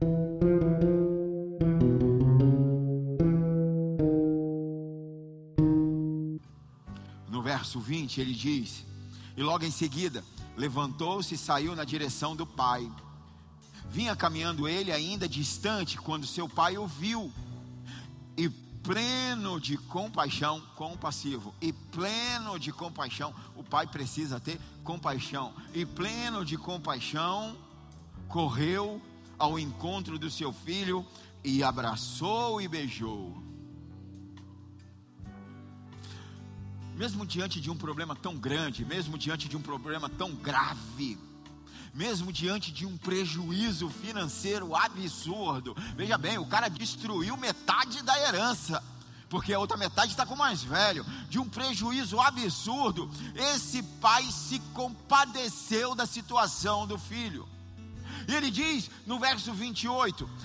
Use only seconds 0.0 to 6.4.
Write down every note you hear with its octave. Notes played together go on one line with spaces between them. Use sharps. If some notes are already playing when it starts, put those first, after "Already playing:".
E3
F3
E3
F3
E3
B2
B2
C3
C#3
E3
D#3
D#3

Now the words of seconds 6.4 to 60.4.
no verso 20, ele diz: E logo em seguida, levantou-se e saiu na direção do pai. Vinha caminhando ele ainda distante quando seu pai o viu. E pleno de compaixão, compassivo, e pleno de compaixão, o pai precisa ter compaixão. E pleno de compaixão, correu ao encontro do seu filho e abraçou e beijou. mesmo diante de um problema tão grande, mesmo diante de um problema tão grave, mesmo diante de um prejuízo financeiro absurdo. Veja bem, o cara destruiu metade da herança porque a outra metade está com o mais velho, de um prejuízo absurdo, esse pai se compadeceu da situação do filho. E ele diz no verso 28: